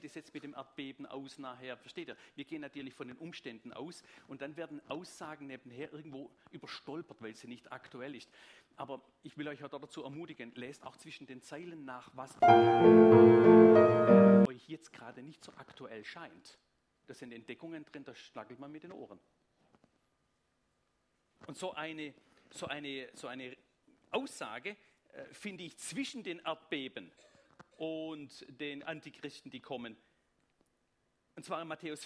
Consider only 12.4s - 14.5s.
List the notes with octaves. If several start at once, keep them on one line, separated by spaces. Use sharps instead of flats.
F5
A#2 G5
F3 A3
A#2
F3 A3
A#2 D#5
G3 A#3 D5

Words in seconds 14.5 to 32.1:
euch jetzt gerade nicht so aktuell scheint. Da sind Entdeckungen drin, da schlagelt man mit den Ohren. Und so eine, so eine, so eine Aussage äh, finde ich zwischen den Erdbeben und den Antichristen, die kommen. Und zwar in Matthäus